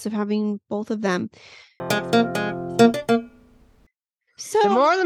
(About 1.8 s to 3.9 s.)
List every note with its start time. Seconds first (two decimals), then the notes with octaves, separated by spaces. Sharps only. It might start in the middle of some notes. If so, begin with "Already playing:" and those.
Already playing: F2 C3 F3
1.90 G#3
2.13 A#3
2.35 G#3
2.79 A#3
2.94 D4
3.09 A#3